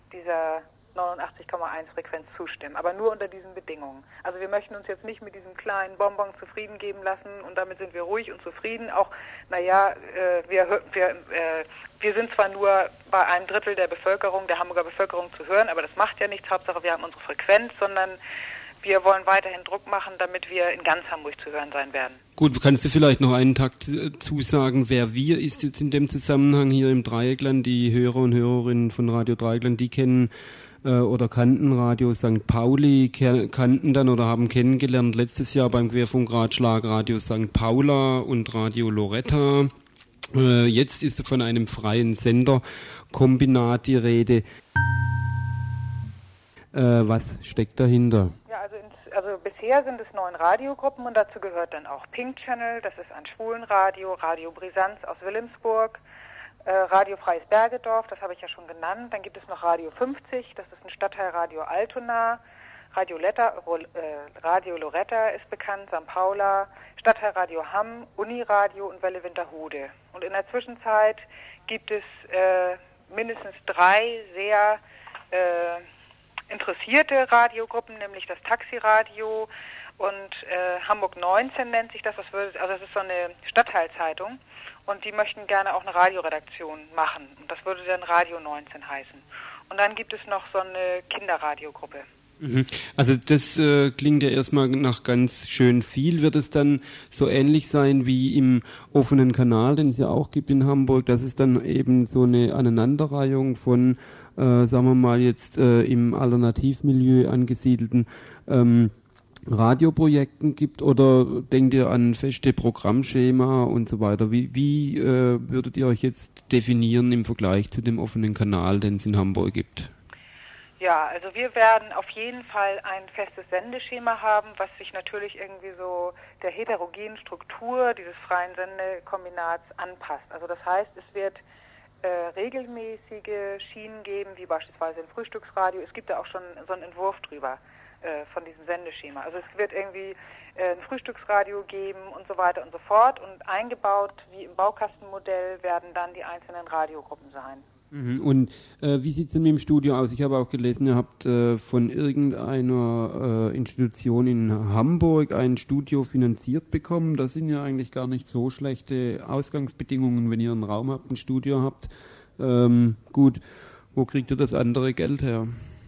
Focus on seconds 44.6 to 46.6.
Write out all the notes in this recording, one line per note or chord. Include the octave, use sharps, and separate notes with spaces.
F#2 B2 A#5 G6